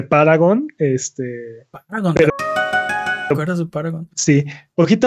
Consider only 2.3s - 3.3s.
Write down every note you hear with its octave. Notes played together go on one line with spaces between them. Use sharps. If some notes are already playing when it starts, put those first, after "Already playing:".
Already playing: C#5
D#5
F#5
F#5
G#5
F#5